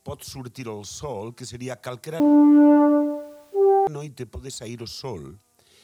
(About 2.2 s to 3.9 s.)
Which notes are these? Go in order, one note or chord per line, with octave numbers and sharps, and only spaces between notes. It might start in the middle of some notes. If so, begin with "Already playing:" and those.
Already playing: D4
G4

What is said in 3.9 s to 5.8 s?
noite pode sair o sol,